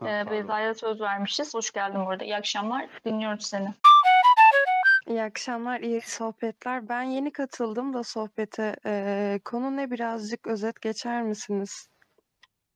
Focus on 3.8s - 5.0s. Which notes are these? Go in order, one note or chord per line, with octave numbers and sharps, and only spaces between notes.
D6
F#5
B5
A5
C#5
F#5
G6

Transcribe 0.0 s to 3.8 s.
Ee. Beyza'ya söz vermişiz. Hoş geldin burada. İyi akşamlar. Dinliyoruz seni.